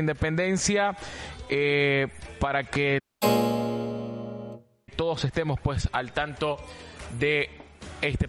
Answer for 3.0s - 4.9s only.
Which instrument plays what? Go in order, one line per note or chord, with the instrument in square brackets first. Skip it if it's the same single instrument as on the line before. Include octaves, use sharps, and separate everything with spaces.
[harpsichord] C#2 A#2 G#3 C5 G#5